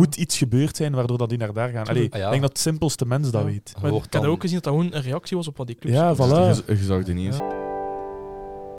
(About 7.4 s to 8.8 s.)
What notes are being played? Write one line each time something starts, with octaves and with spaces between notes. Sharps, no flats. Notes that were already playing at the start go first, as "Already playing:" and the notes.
Already playing: D3 G3 G4 A4 B4 E5
G5
D5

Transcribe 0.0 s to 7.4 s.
moet iets gebeurd zijn waardoor dat die naar daar gaan. Allee. Ah, ja. Ik denk dat het simpelste mens dat Ja. weet. Maar ik had ook gezien dat dat gewoon een reactie was op wat die clubs Ja, voilà. Je, je zag ineens Ja.